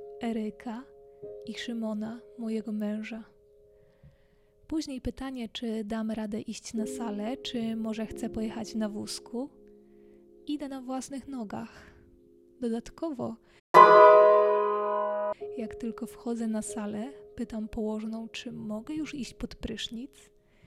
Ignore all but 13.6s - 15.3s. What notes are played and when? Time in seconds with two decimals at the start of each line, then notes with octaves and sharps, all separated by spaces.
13.74 G#3 B4 B5 D6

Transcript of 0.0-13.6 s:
Eryka i Szymona, mojego męża. Później pytanie, czy dam radę iść na salę, czy może chcę pojechać na wózku. Idę na własnych nogach. Dodatkowo,